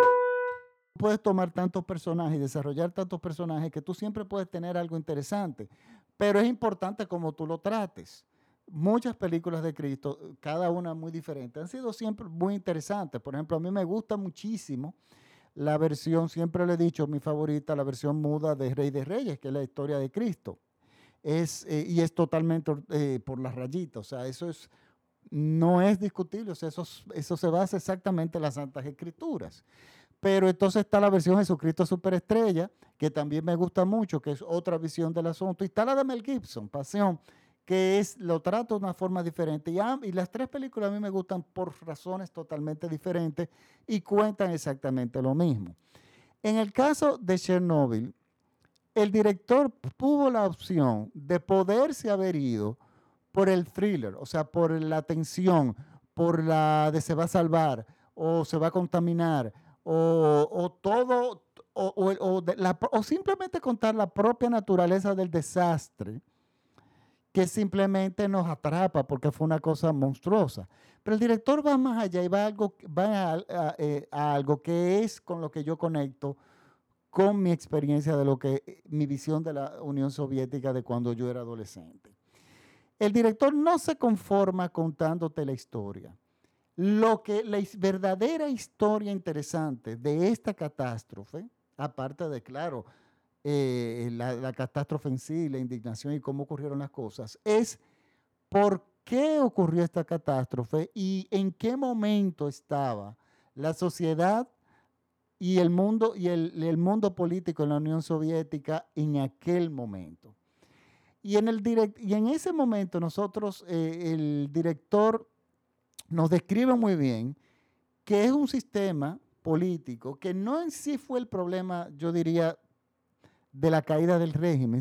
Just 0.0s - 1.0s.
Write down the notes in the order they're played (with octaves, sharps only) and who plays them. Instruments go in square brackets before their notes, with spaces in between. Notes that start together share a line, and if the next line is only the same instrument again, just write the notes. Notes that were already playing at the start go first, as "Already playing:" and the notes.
Already playing: [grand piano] B4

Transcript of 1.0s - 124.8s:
puedes tomar tantos personajes y desarrollar tantos personajes que tú siempre puedes tener algo interesante. Pero es importante cómo tú lo trates. Muchas películas de Cristo, cada una muy diferente, han sido siempre muy interesantes. Por ejemplo, a mí me gusta muchísimo la versión, siempre le he dicho, mi favorita, la versión muda de Rey de Reyes, que es la historia de Cristo. Es, eh, y es totalmente eh, por las rayitas. O sea, eso es, no es discutible. O sea, eso, eso se basa exactamente en las Santas Escrituras. Pero entonces está la versión Jesucristo Superestrella, que también me gusta mucho, que es otra visión del asunto. Y está la de Mel Gibson, Pasión, que es, lo trato de una forma diferente. Y, y las tres películas a mí me gustan por razones totalmente diferentes y cuentan exactamente lo mismo. En el caso de Chernobyl, el director tuvo la opción de poderse haber ido por el thriller, o sea, por la tensión, por la de se va a salvar, o se va a contaminar, o, todo, o, simplemente contar la propia naturaleza del desastre, que simplemente nos atrapa porque fue una cosa monstruosa. Pero el director va más allá y va, algo, va eh, a, algo que es con lo que yo conecto con mi experiencia de lo que, mi visión de la Unión Soviética de cuando yo era adolescente. El director no se conforma contándote la historia. Lo que la verdadera historia interesante de esta catástrofe, aparte de, claro, eh, la, catástrofe en sí, la indignación y cómo ocurrieron las cosas, es por qué ocurrió esta catástrofe y en qué momento estaba la sociedad y el mundo, y el, mundo político en la Unión Soviética en aquel momento. Y en, el y en ese momento nosotros, eh, el director nos describe muy bien que es un sistema político que no en sí fue el problema, yo diría, de la caída del régimen,